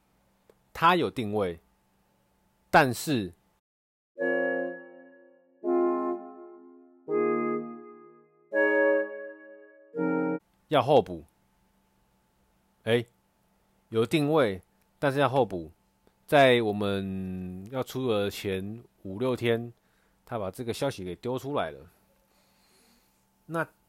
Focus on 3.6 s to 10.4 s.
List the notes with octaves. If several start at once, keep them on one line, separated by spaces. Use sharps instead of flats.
F3 C4 F4 A#4 C#5
G#3 C4 F4
D#3 A#3 F4 G#4
G#3 D#4 G#4 C#5
C#3 F3 C4 D#4 A#4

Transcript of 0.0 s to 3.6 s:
他有定位，但是